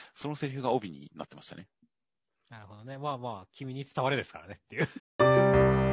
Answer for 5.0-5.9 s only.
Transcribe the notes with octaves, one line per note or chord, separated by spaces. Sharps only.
C3 D5 D6
G3
C2